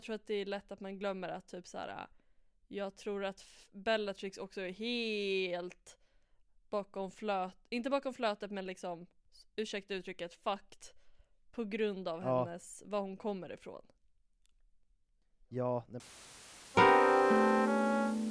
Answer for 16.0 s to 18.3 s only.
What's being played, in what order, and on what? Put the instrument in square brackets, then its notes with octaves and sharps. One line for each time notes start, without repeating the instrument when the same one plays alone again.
[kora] B3 A#4 [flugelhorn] C4 [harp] D4 F4 G4
[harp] A3
[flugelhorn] C#4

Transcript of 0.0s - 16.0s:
tror att det är lätt att man glömmer att typ så här. Jag tror att Bellatrix också är helt bakom flöt, inte bakom flötet men liksom ursäkta uttrycket, fucked på grund av Ja. hennes, var hon kommer ifrån. ja, nej